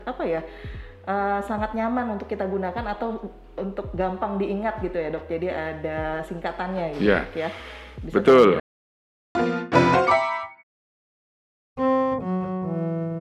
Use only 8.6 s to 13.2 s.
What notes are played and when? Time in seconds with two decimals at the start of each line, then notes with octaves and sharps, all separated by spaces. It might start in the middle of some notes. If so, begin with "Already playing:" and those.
9.35 F3 A#3 B3 F4
9.72 F1 C#2 C3 F3 D4 B4
9.93 F#4 C5 F5 C6
10.07 E5 G5 A#5 B5 D6 C#7
11.79 C4
12.23 F#3
12.64 E3